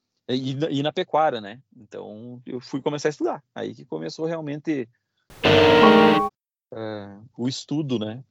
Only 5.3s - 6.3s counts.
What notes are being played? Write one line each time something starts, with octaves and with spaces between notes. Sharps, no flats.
G1 A#3 D4 D#4 A4 A#4
G#3 A3 G5 C#6